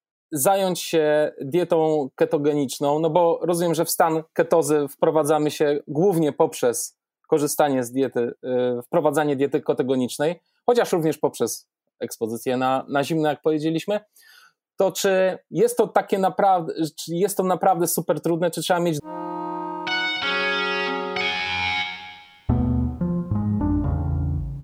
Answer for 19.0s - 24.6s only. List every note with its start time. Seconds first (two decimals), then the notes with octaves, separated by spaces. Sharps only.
19.03 F3 D#4
19.87 F#5
20.22 F#3 C#4 G#4
21.17 F#5 G#5
22.49 D#2 B2 A3 B3
23.01 F3
23.31 G#2 G#3
23.60 G#1 F2 D4
23.84 A1 E2 C#3